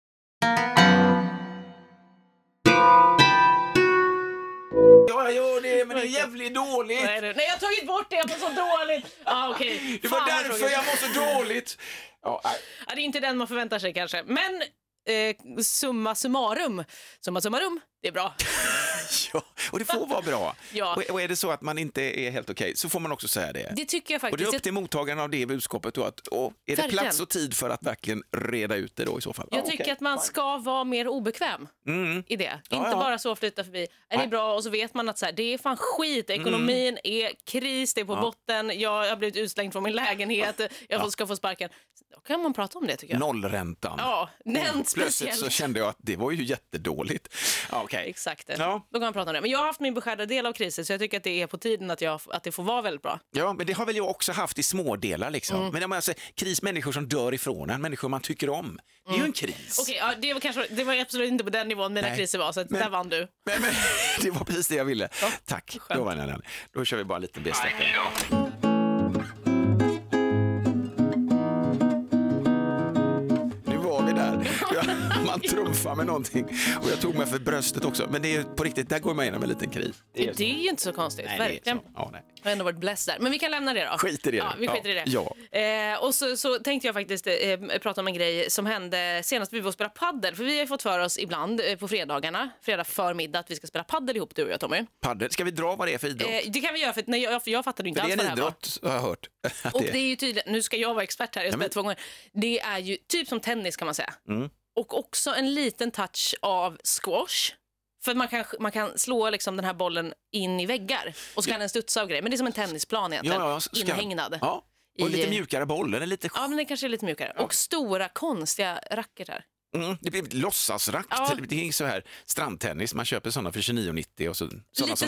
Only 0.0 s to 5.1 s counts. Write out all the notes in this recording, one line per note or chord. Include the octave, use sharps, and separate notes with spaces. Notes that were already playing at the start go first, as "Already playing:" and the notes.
A#3
B3
F#2 F3 B3 F#5 B5
F3 B4 D6
G5 A5 B5
F#4
A1 B4